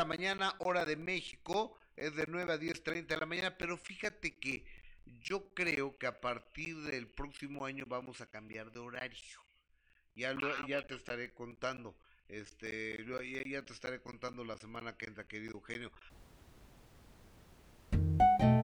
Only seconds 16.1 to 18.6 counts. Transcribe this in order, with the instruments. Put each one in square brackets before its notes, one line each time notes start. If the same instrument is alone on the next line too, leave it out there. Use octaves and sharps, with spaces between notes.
[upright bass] F2 D#3
[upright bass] G#3 [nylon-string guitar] F#5
[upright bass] E2 B2 [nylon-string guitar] A3 D#5 G5